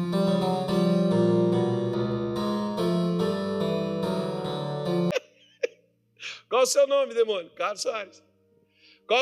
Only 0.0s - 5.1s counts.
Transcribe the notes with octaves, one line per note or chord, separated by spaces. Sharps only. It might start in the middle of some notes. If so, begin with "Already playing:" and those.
Already playing: F3
G3
C#3
F#3
F3 G3
A#2
B2
C#2
G#2 G#3
F3 A3
G2 A3
E3
D2 F#3
D3
F3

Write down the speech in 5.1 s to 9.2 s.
Qual o seu nome, demônio? Carlos Soares. Qual